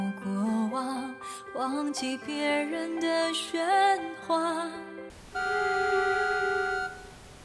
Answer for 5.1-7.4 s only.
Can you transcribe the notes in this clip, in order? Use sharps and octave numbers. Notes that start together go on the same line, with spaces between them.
G4 G#4 F#5 F6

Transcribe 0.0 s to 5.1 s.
过往，忘记别人的喧哗。